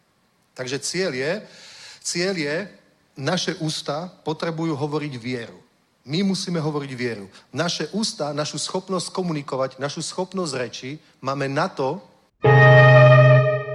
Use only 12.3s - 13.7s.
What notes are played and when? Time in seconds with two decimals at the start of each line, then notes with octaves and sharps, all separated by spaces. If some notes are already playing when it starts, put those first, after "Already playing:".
12.44 C3 G#4 A4 D#5